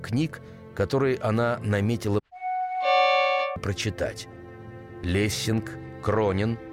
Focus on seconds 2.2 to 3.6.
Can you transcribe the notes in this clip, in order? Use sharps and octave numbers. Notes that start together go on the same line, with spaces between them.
F#5
C#5 D5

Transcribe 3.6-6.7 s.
прочитать. Лессинг, Кронин,